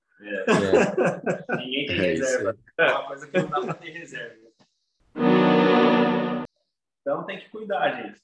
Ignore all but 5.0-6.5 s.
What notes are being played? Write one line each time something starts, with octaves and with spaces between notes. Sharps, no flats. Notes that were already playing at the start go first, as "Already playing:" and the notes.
D#3 F#3 B3 D4